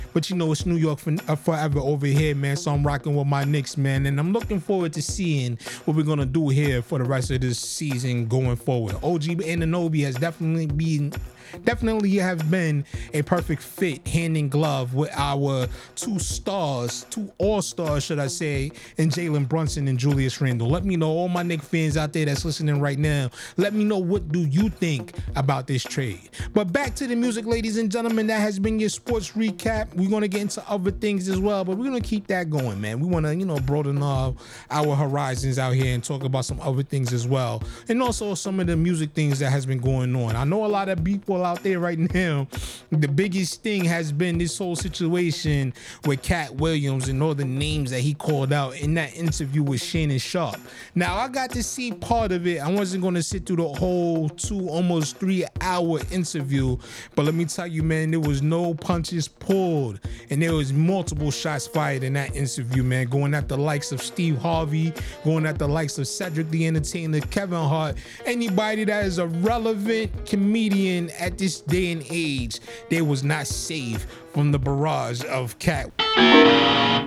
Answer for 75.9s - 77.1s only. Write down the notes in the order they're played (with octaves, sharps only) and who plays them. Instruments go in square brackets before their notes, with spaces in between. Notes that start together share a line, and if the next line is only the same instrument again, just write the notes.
[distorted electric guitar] A4
[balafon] A#3 F#4 [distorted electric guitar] B3 E4
[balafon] C#4 D#4 A#4
[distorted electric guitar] A#2 C#3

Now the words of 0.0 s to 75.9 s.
But, you know, it's New York for, uh, forever over here, man. So I'm rocking with my Knicks, man. And I'm looking forward to seeing what we're going to do here for the rest of this season going forward. OG Anunoby has definitely been definitely have been a perfect fit hand in glove with our two stars, two all stars, should I say, in Jalen Brunson and Julius Randle. Let me know, all my Knick fans out there that's listening right now, let me know what do you think about this trade. But back to the music, ladies and gentlemen, that has been your sports recap. We're gonna get into other things as well, but we're gonna keep that going, man. We wanna, you know, broaden our, our horizons out here and talk about some other things as well. And also some of the music things that has been going on. I know a lot of people out there right now, the biggest thing has been this whole situation with Katt Williams and all the names that he called out in that interview with Shannon Sharpe. Now, I got to see part of it. I wasn't going to sit through the whole two, almost three hour interview, but let me tell you, man, there was no punches pulled and there was multiple shots fired in that interview, man, going at the likes of Steve Harvey, going at the likes of Cedric the Entertainer, Kevin Hart, anybody that is a relevant comedian at this day and age, they was not safe from the barrage of Katt